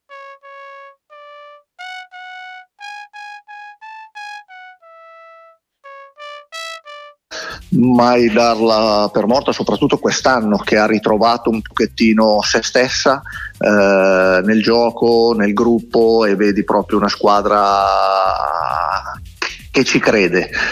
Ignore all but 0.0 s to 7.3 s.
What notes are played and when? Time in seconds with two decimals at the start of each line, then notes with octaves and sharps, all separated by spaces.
0.10 C#5
0.43 C#5
1.11 D5
1.79 F#5
2.13 F#5
2.80 G#5
3.14 G#5
3.48 G#5
3.82 A5
4.15 G#5
4.49 F#5
4.83 E5
5.84 C#5
6.18 D5
6.52 E5
6.86 D5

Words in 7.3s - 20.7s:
mai darla per morta, soprattutto quest'anno che ha ritrovato un pochettino se stessa eh, nel gioco, nel gruppo e vedi proprio una squadra che ci crede.